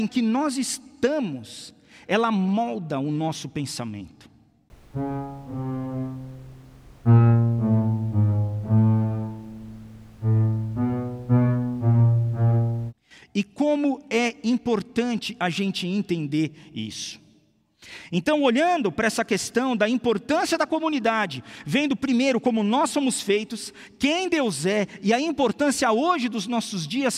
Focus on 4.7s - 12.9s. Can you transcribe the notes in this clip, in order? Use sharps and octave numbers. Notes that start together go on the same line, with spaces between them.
C#3
C3
A#2
A2
G#2
A2
A2
B2
B2
A#2
A#2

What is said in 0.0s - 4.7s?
em que nós estamos, ela molda o nosso pensamento.